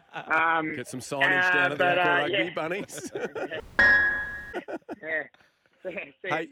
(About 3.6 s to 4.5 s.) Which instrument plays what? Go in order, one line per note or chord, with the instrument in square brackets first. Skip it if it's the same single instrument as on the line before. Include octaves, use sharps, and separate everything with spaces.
[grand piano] G#6 A#6